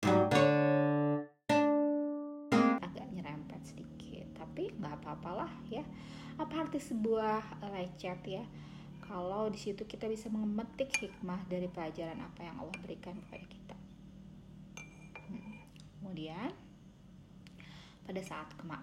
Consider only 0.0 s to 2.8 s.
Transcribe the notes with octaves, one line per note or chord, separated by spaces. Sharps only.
G#2 F#3 G3
D3 C#5
D4
G#3 A#3 C4